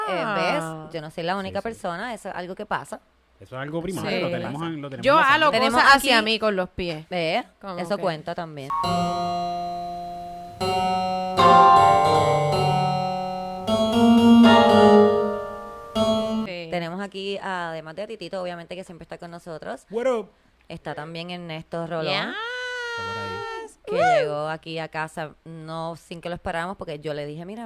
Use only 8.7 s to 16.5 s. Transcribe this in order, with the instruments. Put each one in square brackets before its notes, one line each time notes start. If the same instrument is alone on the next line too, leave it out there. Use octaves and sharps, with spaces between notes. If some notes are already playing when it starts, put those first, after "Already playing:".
Already playing: [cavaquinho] A#5 C#6
[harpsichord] F3
F#3
[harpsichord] F3 [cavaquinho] G4 C5 F5 A5
[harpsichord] D3
D#3
D3
F#3
A3
A#3
A#3
[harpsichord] A3 [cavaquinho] A#4 D5 F5 G#5
[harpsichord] G#3
A3